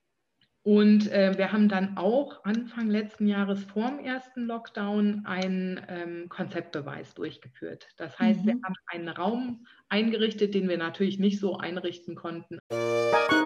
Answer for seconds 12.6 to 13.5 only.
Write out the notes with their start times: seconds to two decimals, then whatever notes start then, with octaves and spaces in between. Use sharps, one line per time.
12.71 A#2 D5
13.13 A#4 D#5 G#5
13.29 E2 C3 D#4 C#6 F#6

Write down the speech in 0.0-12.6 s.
Und äh, wir haben dann auch Anfang letzten Jahres vor dem ersten Lockdown einen ähm, Konzeptbeweis durchgeführt. Das heißt, mhm. wir haben einen Raum eingerichtet, den wir natürlich nicht so einrichten konnten.